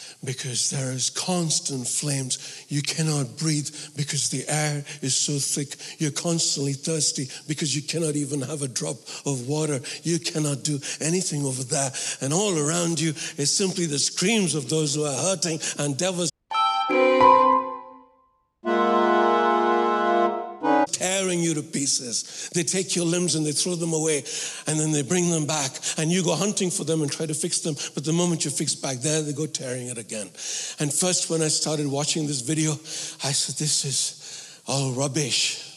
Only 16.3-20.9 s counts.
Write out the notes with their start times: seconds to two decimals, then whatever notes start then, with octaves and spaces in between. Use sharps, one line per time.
16.51 G5 A5 E6
16.90 C4 D4 F#4 B4 D7
17.21 A5 B5 C6
18.66 G#3 A#3 F4 E5 F#5
20.63 D3 C#4 D#4 B4